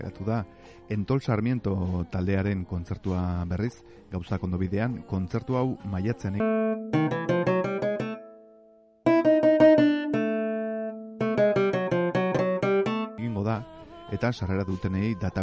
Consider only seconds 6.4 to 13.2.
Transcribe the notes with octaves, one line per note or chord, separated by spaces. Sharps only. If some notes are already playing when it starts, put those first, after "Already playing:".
Already playing: A3
D#3
E3
F3
F#3
G3
G#3
A3
E4
D#4
D#4
D#4
D4
A3
A3
G#3
G3
F#3
F3
F#3
F3
F#3
G3
A3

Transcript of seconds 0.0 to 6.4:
geratu da. Entol Sarmiento taldearen kontzertua berriz, gauza kondo bidean, kontzertu hau maiatzen